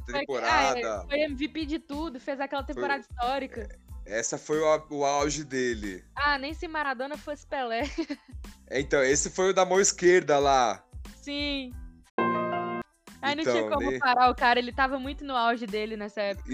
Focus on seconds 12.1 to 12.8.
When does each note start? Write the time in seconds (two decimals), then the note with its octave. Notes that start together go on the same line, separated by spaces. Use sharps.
12.18 A#2 F3 A#3 C5
12.35 D#5
12.52 F5